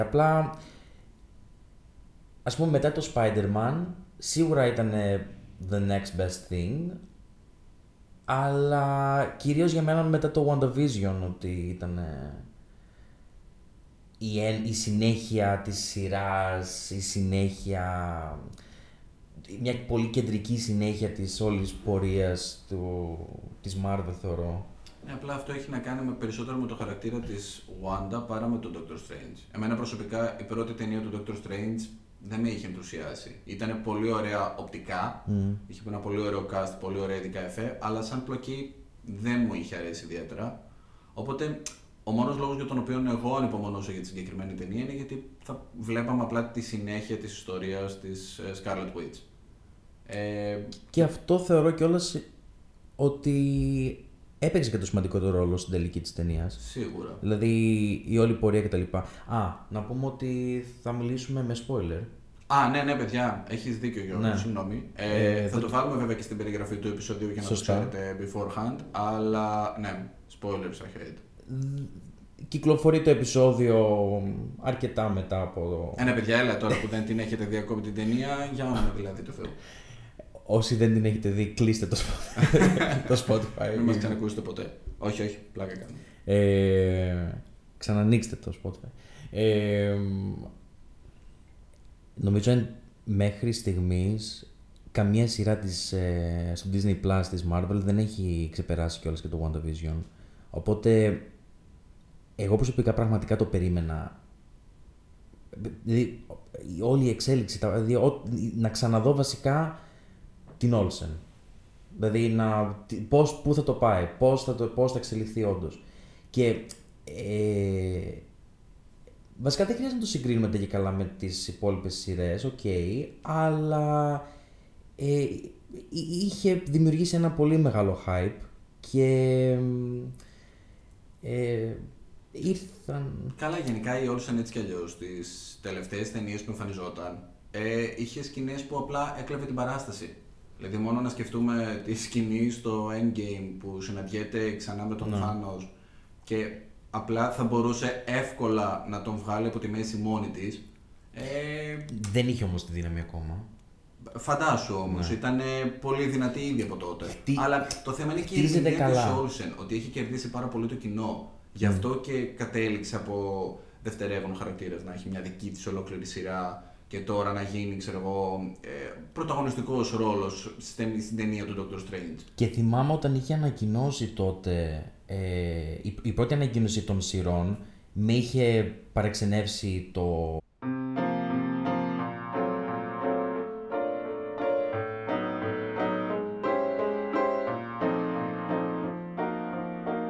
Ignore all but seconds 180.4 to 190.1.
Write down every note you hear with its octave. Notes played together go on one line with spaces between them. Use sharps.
C3
F3 A#3
C3
F3 A#3
A#2
F#3 A3 C4 F4
A#2
F#3 A3 C4 F4
A3
D4 F4 A#4 C#5
A3
D4 F4 A#4 C#5
A2
F#3 B3 D#4
A2
F#3 B3 D#4
G#3
C#4 E4 G4 C5
G#3
C#4 E4 G4 C5
A#2
F3 A3 C4 D#4
A#2
F3 A3 C4 D#4
F3
A#3 D#4 F#4 A#4
F3
A#3 D#4 F#4 A#4